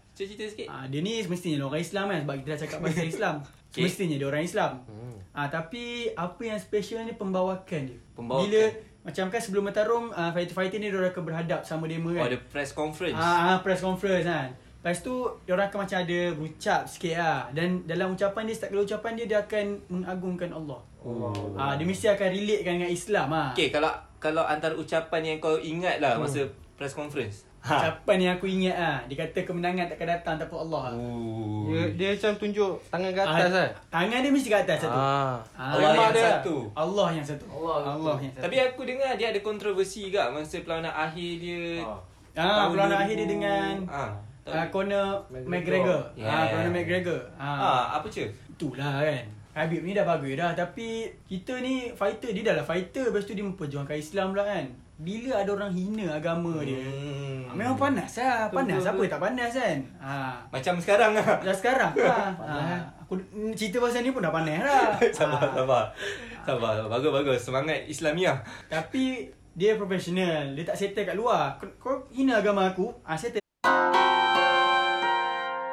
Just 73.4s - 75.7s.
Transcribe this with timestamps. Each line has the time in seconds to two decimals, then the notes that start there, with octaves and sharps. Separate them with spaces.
73.64 F3 C4 D#4 F#5 B5
73.94 F#4 A#4 G5 B5
74.35 F4 C5 C#5
75.02 A#4